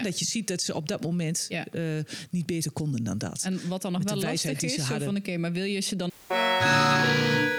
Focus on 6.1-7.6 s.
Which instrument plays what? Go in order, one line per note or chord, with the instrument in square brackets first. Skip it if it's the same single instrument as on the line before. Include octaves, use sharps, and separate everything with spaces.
[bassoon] F#3 [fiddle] A#3 E5
[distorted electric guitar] A#2 D3 [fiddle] D#6 E6 [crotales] F#6 G#6
[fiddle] A#4 B4